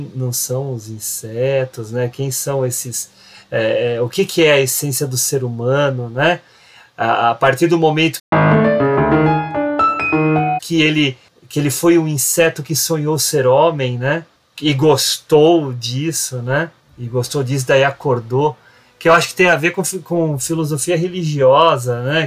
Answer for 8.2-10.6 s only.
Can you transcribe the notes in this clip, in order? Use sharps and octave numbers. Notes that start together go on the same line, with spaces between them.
G#1
A3
D5
C#3
D2
D#3
G#5
D4
E6
D#7
D#3
F#5